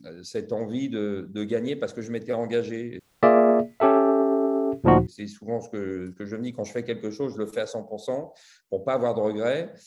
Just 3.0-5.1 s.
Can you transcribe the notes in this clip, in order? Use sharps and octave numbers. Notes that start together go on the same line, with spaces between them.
A#3 F4 G#4 D5 E5
C#4 G4 A4 E5
D2 A#2 F3 D#4 F#4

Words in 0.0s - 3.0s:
cette envie de, de gagner parce que je m'étais engagé.